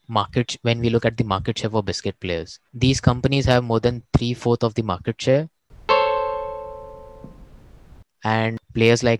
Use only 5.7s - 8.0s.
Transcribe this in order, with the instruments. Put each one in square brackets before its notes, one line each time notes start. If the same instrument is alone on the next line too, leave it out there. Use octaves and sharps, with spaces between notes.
[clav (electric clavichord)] A4 C5 C#5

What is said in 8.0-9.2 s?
and players like